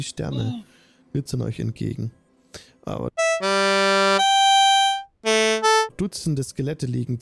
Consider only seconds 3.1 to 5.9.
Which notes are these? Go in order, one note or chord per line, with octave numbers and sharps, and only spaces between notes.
E5
G3
G5
A3
A4